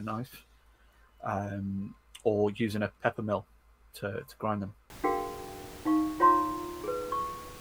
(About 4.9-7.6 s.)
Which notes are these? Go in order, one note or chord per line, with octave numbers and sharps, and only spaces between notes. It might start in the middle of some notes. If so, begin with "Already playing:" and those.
D4 F#4 G#4 A#4 F5 G5
D#4 F5 C#6
F4 C#5 F5 A#5 C6
G#4 B4
C#6